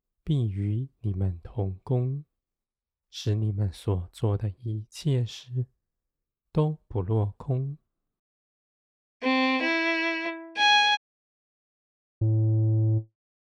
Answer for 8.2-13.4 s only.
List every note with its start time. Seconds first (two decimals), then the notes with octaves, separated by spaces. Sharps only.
9.22 C4
9.62 E4
10.57 G#5
12.21 A2